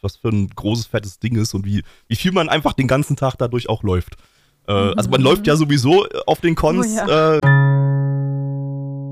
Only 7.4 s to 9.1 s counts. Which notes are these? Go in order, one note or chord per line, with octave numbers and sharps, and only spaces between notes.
C#3 A6